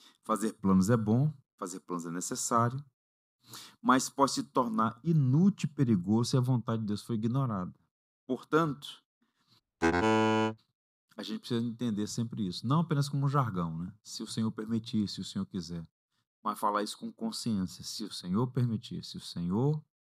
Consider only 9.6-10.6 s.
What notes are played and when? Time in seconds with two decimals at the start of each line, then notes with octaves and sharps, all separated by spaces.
9.83 E2
9.92 F2
10.01 A2